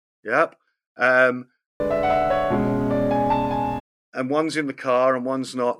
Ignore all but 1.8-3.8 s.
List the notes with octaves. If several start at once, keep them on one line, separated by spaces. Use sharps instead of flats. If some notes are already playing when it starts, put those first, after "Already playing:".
Already playing: D3 G#3 D4 B4 D5
E5
F#5
E5
C#5
B2 G#3 C#4
D5
G#5
A5
G#5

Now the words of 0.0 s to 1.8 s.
Yep. Um,